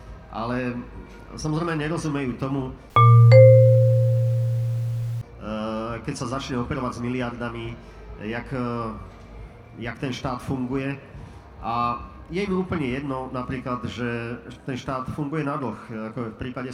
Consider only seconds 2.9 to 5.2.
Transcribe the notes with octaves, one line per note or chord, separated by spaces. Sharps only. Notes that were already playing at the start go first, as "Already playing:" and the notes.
A#2
C5